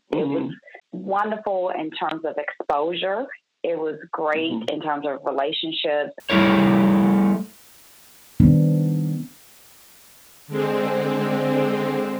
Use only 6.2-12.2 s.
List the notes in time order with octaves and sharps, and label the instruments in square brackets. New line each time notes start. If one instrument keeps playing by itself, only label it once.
[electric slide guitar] G3 A3 E4 A#4 C#5
[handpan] D#3 G3 B3 C4 D4
[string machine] D3 G#3 C4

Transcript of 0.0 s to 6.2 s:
it mm-hmm. was wonderful in terms of exposure. It was great mm-hmm. in terms of relationships